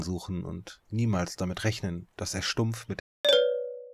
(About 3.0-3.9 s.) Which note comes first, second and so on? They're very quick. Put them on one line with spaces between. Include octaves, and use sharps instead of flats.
D5 C#5 B4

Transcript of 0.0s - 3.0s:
suchen und niemals damit rechnen, dass er stumpf mit